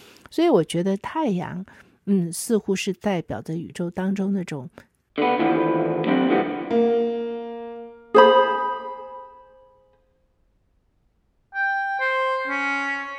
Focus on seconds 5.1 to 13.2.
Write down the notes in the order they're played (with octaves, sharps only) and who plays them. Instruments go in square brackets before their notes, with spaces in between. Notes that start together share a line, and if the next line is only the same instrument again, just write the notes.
[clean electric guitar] D3 B3
D#2 A2 D3 E3 F3
F#3 G3 C4 D4
C#2 D3 E3 F3 G3 B3
[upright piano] A#3
[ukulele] G#4 C5 B5
[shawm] G5
C5
C#4